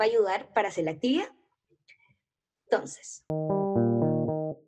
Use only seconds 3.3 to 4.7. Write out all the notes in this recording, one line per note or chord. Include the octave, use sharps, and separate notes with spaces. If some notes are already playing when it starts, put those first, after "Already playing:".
Already playing: D#3
G3
A#2
D#3
D#3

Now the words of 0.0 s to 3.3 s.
va a ayudar para hacer la actividad. Entonces,